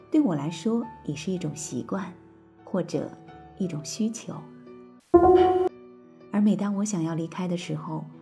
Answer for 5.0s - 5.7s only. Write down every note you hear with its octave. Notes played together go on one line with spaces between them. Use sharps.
F4
F#4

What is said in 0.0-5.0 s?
对我来说也是一种习惯，或者一种需求。